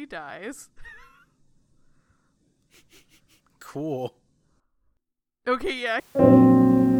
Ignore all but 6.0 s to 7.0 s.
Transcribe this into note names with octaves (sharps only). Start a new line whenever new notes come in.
C#4
A#1 A#2 F#3 C4